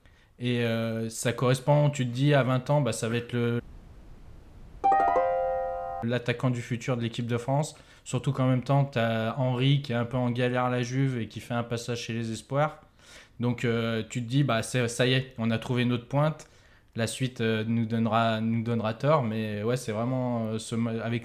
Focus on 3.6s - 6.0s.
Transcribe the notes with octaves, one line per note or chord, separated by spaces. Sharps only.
G5
D#5
F5
B5
C5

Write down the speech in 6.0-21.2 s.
l'attaquant du futur de l'équipe de France. Surtout qu'en même temps, tu as Henri qui est un peu en galère à la Juve et qui fait un passage chez les Espoirs. Donc euh, tu te dis, bah, c'est- ça y est, on a trouvé notre pointe. La suite euh, nous, donnera, nous donnera tort, mais ouais, c'est vraiment euh, ce, avec,